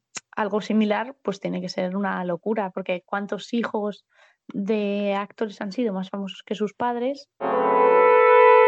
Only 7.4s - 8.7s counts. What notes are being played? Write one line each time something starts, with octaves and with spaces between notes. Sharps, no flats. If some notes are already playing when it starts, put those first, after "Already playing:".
Already playing: C#3 F#3 A3 C4
A4 B4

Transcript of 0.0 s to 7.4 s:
algo similar, pues tiene que ser una locura, porque ¿cuántos hijos de actores han sido más famosos que sus padres?